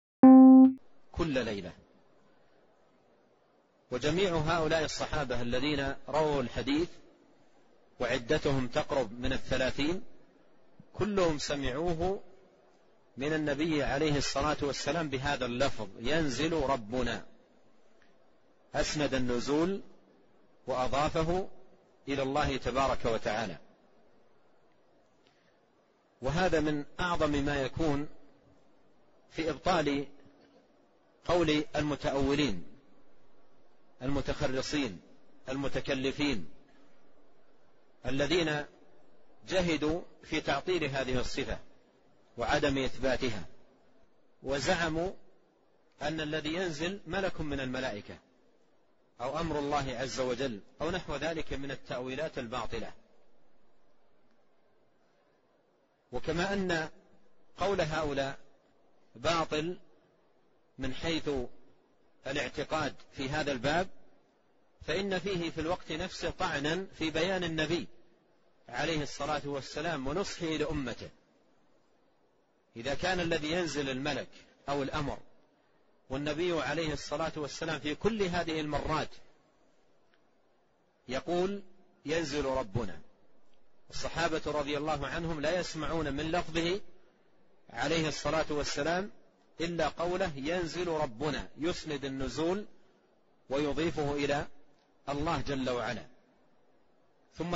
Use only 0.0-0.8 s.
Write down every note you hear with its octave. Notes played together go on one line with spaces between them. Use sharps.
C4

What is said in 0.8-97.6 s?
كل ليلة. وجميع هؤلاء الصحابة الذين رووا الحديث وعدتهم تقرب من الثلاثين كلهم سمعوه من النبي عليه الصلاة والسلام بهذا اللفظ ينزل ربنا. أسند النزول وأضافه إلى الله تبارك وتعالى. وهذا من أعظم ما يكون في إبطال قول المتأولين المتخرصين المتكلفين الذين جهدوا في تعطيل هذه الصفة وعدم إثباتها وزعموا أن الذي ينزل ملك من الملائكة أو أمر الله عز وجل أو نحو ذلك من التأويلات الباطلة. وكما أن قول هؤلاء باطل من حيث الاعتقاد في هذا الباب فإن فيه في الوقت نفسه طعنا في بيان النبي عليه الصلاة والسلام ونصحه لأمته. إذا كان الذي ينزل الملك أو الأمر والنبي عليه الصلاة والسلام في كل هذه المرات يقول ينزل ربنا الصحابة رضي الله عنهم لا يسمعون من لفظه عليه الصلاة والسلام إلا قوله ينزل ربنا يسند النزول ويضيفه إلى الله جل وعلا. ثم